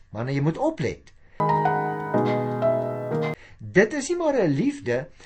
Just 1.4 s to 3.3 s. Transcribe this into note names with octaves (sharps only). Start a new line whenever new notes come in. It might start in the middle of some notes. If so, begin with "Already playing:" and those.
Already playing: D#3 G#3 D#4 B5
A#5
F#5
B2 G#3 D#4
E5
D#3 A#3 D#4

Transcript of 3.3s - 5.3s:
Dit is nie maar 'n liefde